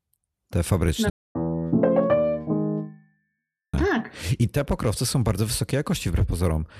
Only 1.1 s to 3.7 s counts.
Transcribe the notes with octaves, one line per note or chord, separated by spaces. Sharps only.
E2
C#3 F3 A3
C5
C#5
D#2 D5
D#3 G#3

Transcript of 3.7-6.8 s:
No tak. I te pokrowce są bardzo wysokiej jakości, wbrew pozorom.